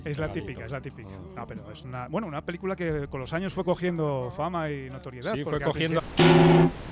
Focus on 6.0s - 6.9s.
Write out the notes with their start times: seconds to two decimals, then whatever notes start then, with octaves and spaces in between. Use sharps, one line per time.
6.19 E3 C4 C#4 F4 F#4